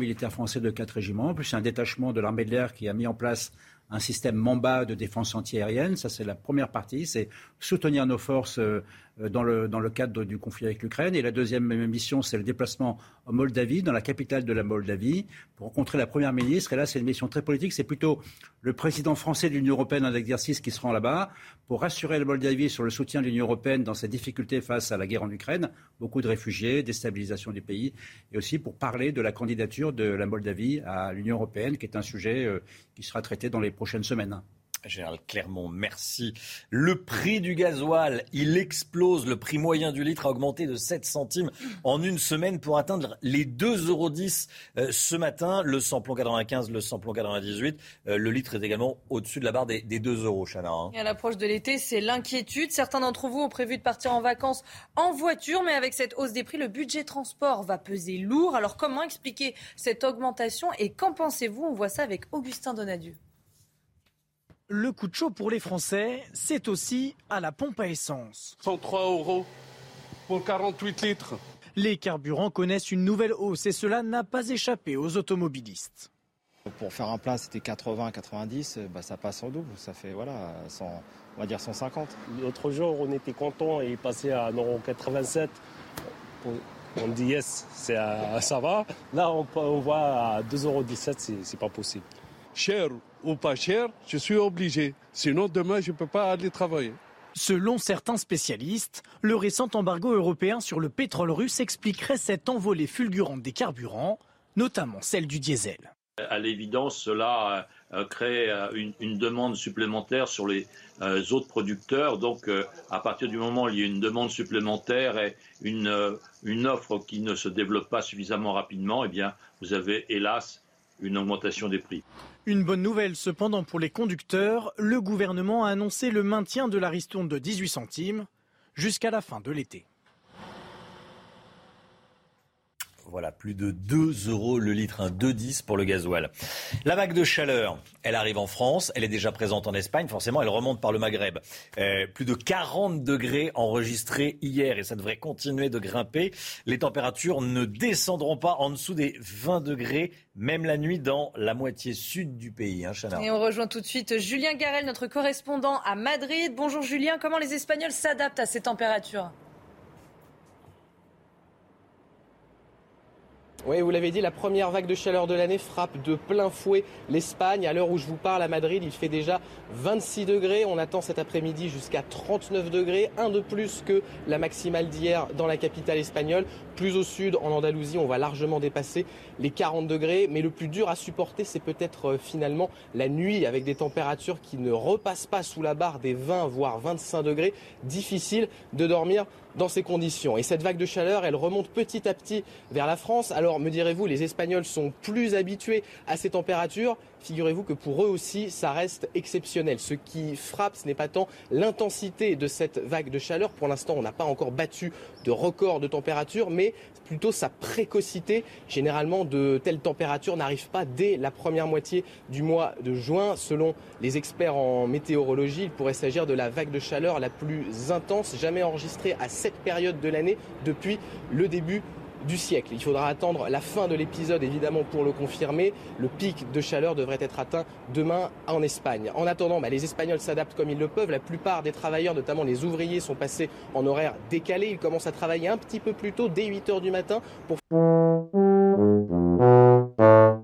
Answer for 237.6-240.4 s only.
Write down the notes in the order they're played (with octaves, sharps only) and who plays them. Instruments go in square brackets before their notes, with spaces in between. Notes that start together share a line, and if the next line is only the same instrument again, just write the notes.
[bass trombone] E3
G3
G#2
F2
B2
A2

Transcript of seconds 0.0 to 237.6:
militaires français de quatre régiments, plus un détachement de l'armée de l'air qui a mis en place un système Mamba de défense antiaérienne. Ça, c'est la première partie, c'est soutenir nos forces dans le, dans le cadre du conflit avec l'Ukraine. Et la deuxième mission, c'est le déplacement en Moldavie, dans la capitale de la Moldavie, pour rencontrer la Première ministre. Et là, c'est une mission très politique. C'est plutôt le président français de l'Union européenne en exercice qui se rend là-bas pour rassurer la Moldavie sur le soutien de l'Union européenne dans ses difficultés face à la guerre en Ukraine. Beaucoup de réfugiés, déstabilisation du pays. Et aussi pour parler de la candidature de la Moldavie à l'Union européenne, qui est un sujet euh, qui sera traité dans les prochaines semaines. Général Clermont, merci. Le prix du gasoil, il explose. Le prix moyen du litre a augmenté de 7 centimes en une semaine pour atteindre les 2,10 euros euh, ce matin. Le samplon 95, le samplon 98. Euh, le litre est également au-dessus de la barre des, 2 euros, Chana. Hein. à l'approche de l'été, c'est l'inquiétude. Certains d'entre vous ont prévu de partir en vacances en voiture, mais avec cette hausse des prix, le budget transport va peser lourd. Alors comment expliquer cette augmentation et qu'en pensez-vous? On voit ça avec Augustin Donadieu. Le coup de chaud pour les Français, c'est aussi à la pompe à essence. 103 euros pour 48 litres. Les carburants connaissent une nouvelle hausse et cela n'a pas échappé aux automobilistes. Pour faire un plein, c'était 80, 90, bah, ça passe en double. Ça fait, voilà, on va dire 150. L'autre jour, on était content et il passait à 1,87 On dit yes, ça va. Là, on, on voit à 2,17 c'est pas possible. Cher ou pas cher, je suis obligé. Sinon, demain, je ne peux pas aller travailler. Selon certains spécialistes, le récent embargo européen sur le pétrole russe expliquerait cette envolée fulgurante des carburants, notamment celle du diesel. À l'évidence, cela euh, crée euh, une, demande supplémentaire sur les euh, autres producteurs. Donc, à partir du moment où il y a une demande supplémentaire et une, une offre qui ne se développe pas suffisamment rapidement, eh bien, vous avez hélas une augmentation des prix. Une bonne nouvelle cependant pour les conducteurs, le gouvernement a annoncé le maintien de la ristourne de 18 centimes. jusqu'à la fin de l'été. Voilà, plus de 2 euros le litre, un 2,10 pour le gasoil. La vague de chaleur, elle arrive en France, elle est déjà présente en Espagne, forcément elle remonte par le Maghreb. Euh, plus de 40 degrés enregistrés hier et ça devrait continuer de grimper. Les températures ne descendront pas en dessous des 20 degrés, même la nuit dans la moitié sud du pays. Hein, et on rejoint tout de suite Julien Garel, notre correspondant à Madrid. Bonjour Julien, comment les Espagnols s'adaptent à ces températures? Oui, vous l'avez dit, la première vague de chaleur de l'année frappe de plein fouet l'Espagne. À l'heure où je vous parle à Madrid, il fait déjà 26 degrés. On attend cet après-midi jusqu'à 39 degrés, un de plus que la maximale d'hier dans la capitale espagnole. Plus au sud, en Andalousie, on va largement dépasser les 40 degrés. Mais le plus dur à supporter, c'est peut-être euh, finalement la nuit avec des températures qui ne repassent pas sous la barre des 20 voire 25 degrés. Difficile de dormir dans ces conditions. Et cette vague de chaleur, elle remonte petit à petit vers la France. Alors, me direz-vous, les Espagnols sont plus habitués à ces températures figurez-vous que pour eux aussi, ça reste exceptionnel. Ce qui frappe, ce n'est pas tant l'intensité de cette vague de chaleur. Pour l'instant, on n'a pas encore battu de record de température, mais plutôt sa précocité. Généralement, de telles températures n'arrivent pas dès la première moitié du mois de juin. Selon les experts en météorologie, il pourrait s'agir de la vague de chaleur la plus intense jamais enregistrée à cette période de l'année depuis le début du siècle. Il faudra attendre la fin de l'épisode évidemment pour le confirmer. Le pic de chaleur devrait être atteint demain en Espagne. En attendant, bah, les Espagnols s'adaptent comme ils le peuvent. La plupart des travailleurs, notamment les ouvriers, sont passés en horaire décalé. Ils commencent à travailler un petit peu plus tôt, dès 8 heures du matin, pour